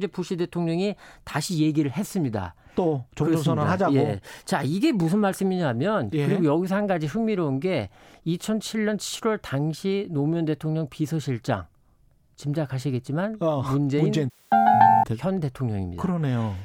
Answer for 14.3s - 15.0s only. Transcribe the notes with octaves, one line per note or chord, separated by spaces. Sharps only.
A3 F5 G5
F#5 G#5
A#2
G5 A5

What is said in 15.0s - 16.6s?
대... 현 대통령입니다. 그러네요.